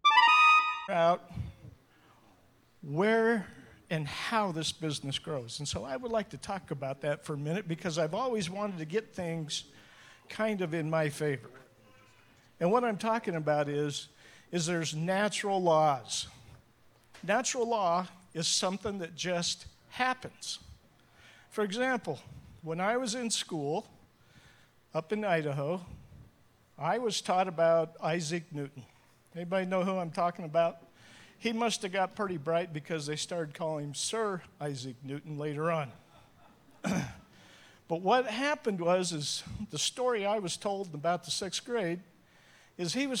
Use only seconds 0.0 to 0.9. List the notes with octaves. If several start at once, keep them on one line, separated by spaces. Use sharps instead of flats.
D6
A5
B5
A#5
D#6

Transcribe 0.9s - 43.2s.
out where and how this business grows. And so I would like to talk about that for a minute because I've always wanted to get things kind of in my favor. And what I'm talking about is is there's natural laws. Natural law is something that just happens. For example, when I was in school up in Idaho, I was taught about Isaac Newton. Anybody know who I'm talking about? He must have got pretty bright because they started calling him Sir Isaac Newton later on. but what happened was, is the story I was told about the sixth grade is he was